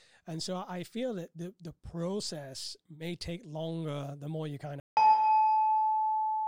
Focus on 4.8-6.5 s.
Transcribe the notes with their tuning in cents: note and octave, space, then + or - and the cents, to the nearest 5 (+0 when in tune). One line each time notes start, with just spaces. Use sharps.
A5 -25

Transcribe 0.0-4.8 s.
And so I feel that the, the process may take longer the more you're kind